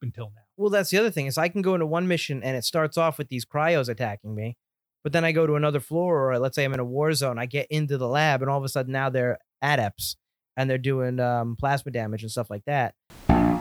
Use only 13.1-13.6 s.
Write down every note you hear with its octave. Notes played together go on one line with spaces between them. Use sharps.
A#1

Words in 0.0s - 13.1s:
until now. Well, that's the other thing is I can go into one mission and it starts off with these cryos attacking me, but then I go to another floor or let's say I'm in a war zone, I get into the lab and all of a sudden now they're adepts and they're doing um, plasma damage and stuff like that.